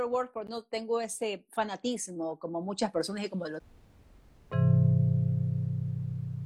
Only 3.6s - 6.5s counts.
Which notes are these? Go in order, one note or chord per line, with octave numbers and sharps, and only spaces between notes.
G#2 C3 E3